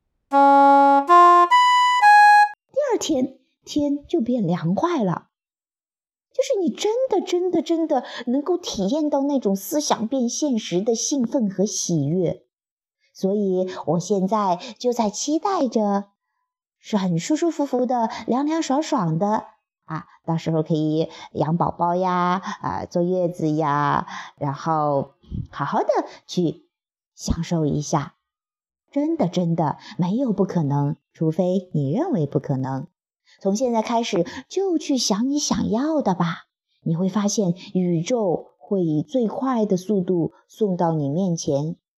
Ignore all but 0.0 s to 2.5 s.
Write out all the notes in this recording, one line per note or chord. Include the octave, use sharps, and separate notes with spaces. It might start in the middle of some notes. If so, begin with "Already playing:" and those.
C#4
F4
B5
G#5